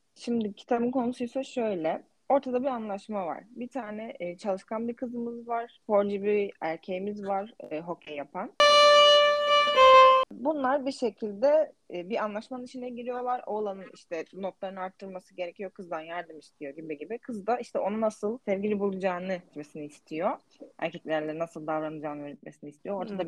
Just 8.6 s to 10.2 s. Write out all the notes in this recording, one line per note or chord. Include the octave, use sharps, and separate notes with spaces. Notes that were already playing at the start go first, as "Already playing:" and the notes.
Already playing: D5
D5
C5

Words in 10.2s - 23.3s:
Bunlar bir şekilde e, bir anlaşmanın içine giriyorlar. Oğlanın işte notlarını arttırması gerekiyor. Kızdan yardım istiyor gibi gibi. Kız da işte onu nasıl sevgili bulacağını gitmesini istiyor. Erkeklerle nasıl davranacağını öğretmesini istiyor. Ortada Hı.